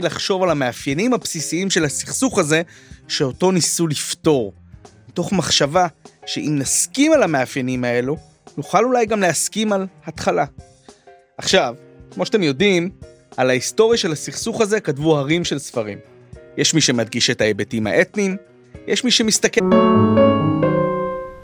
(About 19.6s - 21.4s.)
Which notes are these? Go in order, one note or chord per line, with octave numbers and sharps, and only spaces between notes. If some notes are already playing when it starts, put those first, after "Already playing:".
Already playing: F#3
A3 C#5
G#2
C#4 C#5
D#3
F#3 C5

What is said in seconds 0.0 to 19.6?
לחשוב על המאפיינים הבסיסיים של הסכסוך הזה, שאותו ניסו לפתור. מתוך מחשבה שאם נסכים על המאפיינים האלו, נוכל אולי גם להסכים על התחלה. עכשיו, כמו שאתם יודעים, על ההיסטוריה של הסכסוך הזה כתבו הרים של ספרים. יש מי שמדגיש את ההיבטים האתניים, יש מי שמסתכל